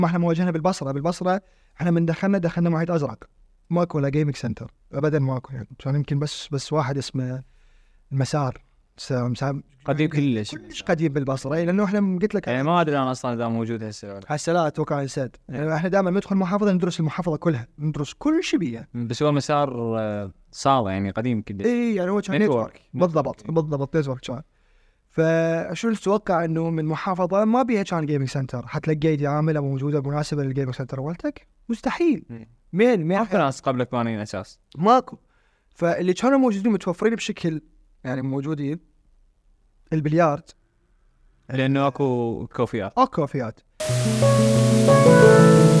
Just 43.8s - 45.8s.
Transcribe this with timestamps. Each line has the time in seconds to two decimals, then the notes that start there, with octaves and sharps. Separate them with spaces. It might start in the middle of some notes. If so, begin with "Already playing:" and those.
Already playing: D#5
43.89 B2
44.05 A3
44.22 B2 C#5
44.38 A3
44.55 B2
44.72 A3
44.88 C#3 C#5
45.05 E3 A3 B4
45.22 C#3 A4
45.39 E3 A3
45.56 D#3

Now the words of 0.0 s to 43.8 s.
ما إحنا مواجهنا بالبصرة بالبصرة إحنا من دخلنا دخلنا محيط أزرق. ماكو ولا gaming center ابدا ماكو. يعني كان يمكن بس بس واحد اسمه المسار قديم كلش. كلش قديم بالبصرة. إي، لأنه إحنا قلت لك يعني ما أدري أنا أصلا إذا موجود هسه. هسه لا أتوقع نسيت يعني إحنا دائما ندخل محافظة ندرس المحافظة كلها. ندرس كل شيء بيها. بس هو المسار آه، صاله يعني قديم كلش. اي يعني هو كان. نتورك بالضبط بالضبط network كان. فشو تتوقع إنه من محافظة ما بيها كان gaming center حتلقى عامله موجوده مناسبه لل gaming center مالتك مستحيل. مين؟ مين ماكو ناس قبلك بانين أساس. ماكو. فاللي كانوا موجودين متوفرين بشكل يعني موجودين البليارد لأنه أكو كوفيات. أكو كافيات